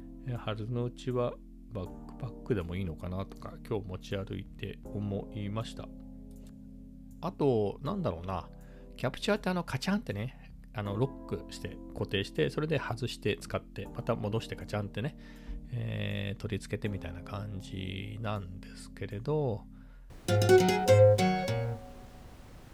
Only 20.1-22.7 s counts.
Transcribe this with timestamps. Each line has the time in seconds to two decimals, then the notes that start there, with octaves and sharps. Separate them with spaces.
20.28 G#2 F4
20.42 F4
20.49 F#4
20.58 D#3 F#3
20.69 G#4
20.88 G#2 C5
21.18 D#3 F#3 C#5
21.48 A#2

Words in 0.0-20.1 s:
春のうちはバックパックでもいいのかなとか今日持ち歩いて思いました。あと、なんだろうな、キャプチャーってあのカチャンってね、あのロックして固定して、それで外して使って、また戻してカチャンってね、えー、取り付けてみたいな感じなんですけれど、